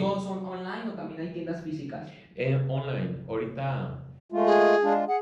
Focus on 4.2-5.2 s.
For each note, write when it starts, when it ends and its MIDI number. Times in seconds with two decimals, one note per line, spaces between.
4.32 4.75 56
4.32 4.75 57
4.32 4.75 65
4.46 4.93 68
4.83 5.04 56
4.83 5.04 62
4.83 5.04 65
5.08 5.19 68
5.08 5.16 78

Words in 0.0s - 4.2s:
¿Todos son online o también hay tiendas físicas? Eh, online, ahorita,